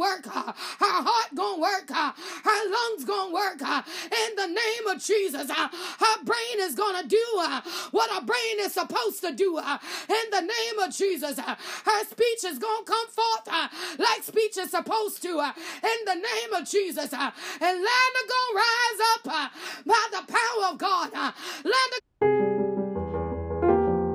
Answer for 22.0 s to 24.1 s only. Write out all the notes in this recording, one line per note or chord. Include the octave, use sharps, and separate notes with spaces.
C3 G#4
G3
G3
G3
E2
E2
E2
E2
F4
A#3 G4
F3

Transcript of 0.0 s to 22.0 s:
work, uh, her heart gonna work, her lungs gonna work in the name of Jesus. Her brain is gonna do what her brain is supposed to do in the name of Jesus. Her speech is gonna come forth like speech is supposed to in the name of Jesus. And Landa gonna rise up by the power of God. Landa